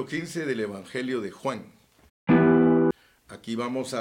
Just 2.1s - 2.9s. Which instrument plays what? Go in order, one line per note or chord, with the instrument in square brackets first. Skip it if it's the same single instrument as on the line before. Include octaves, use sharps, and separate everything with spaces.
[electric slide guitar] E3 B3 E4 G4 B4